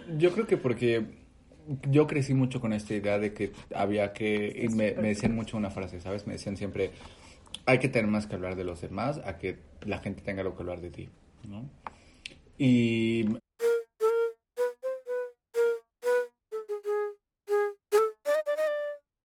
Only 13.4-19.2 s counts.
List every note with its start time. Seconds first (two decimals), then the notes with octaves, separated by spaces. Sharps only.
13.61 A#4
14.01 A4
14.10 A#4
14.58 B4
14.83 C5
15.07 B4
15.55 A#4
16.04 B4
16.52 A4
16.69 G#4
16.85 G#4
17.49 G#4
17.92 G#4
17.98 A4
18.26 D5
18.35 D#5
18.47 D5
18.57 D#5
18.67 D5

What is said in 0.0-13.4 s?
yo creo que porque yo crecí mucho con esta idea de que había que... Y me, me decían mucho una frase, ¿sabes? Me decían siempre, hay que tener más que hablar de los demás a que la gente tenga lo que hablar de ti, ¿no? Y